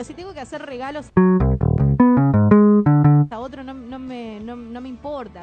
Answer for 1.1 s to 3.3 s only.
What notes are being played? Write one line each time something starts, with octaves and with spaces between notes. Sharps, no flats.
F#3
C2
D#1
C#2
B3
C#3
G#2
G#3
D3
D3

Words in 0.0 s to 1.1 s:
si tengo que hacer regalos